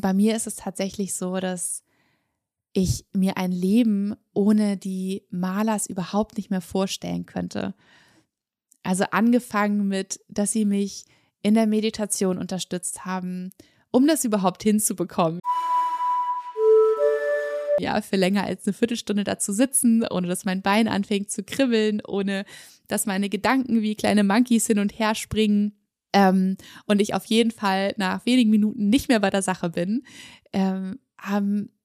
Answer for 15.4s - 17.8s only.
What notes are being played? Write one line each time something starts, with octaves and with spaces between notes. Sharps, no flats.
B5
A4
D5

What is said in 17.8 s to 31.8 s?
ja, für länger als eine Viertelstunde da zu sitzen, ohne dass mein Bein anfängt zu kribbeln, ohne dass meine Gedanken wie kleine Monkeys hin und her springen. Ähm, und ich auf jeden Fall nach wenigen Minuten nicht mehr bei der Sache bin, ähm, haben